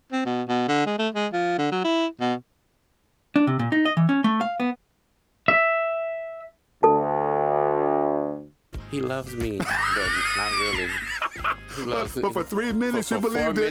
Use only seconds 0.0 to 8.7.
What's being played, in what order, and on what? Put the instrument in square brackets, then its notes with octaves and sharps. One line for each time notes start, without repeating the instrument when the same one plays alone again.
[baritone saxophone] C4
B2
B2
D3
G#3
A3
G#3
F3
D3
F#3
E4
B2
[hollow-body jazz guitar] D4
C3
A#2
D#4
D#5
E3
C#4
A3
F5
B3
[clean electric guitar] E5
[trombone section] D2 [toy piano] A4 A5